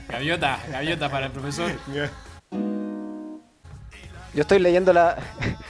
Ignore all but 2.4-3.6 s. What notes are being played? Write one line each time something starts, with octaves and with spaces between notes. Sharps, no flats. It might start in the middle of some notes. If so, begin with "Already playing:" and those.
G#3 A#3 B3 D4 D#4 F#4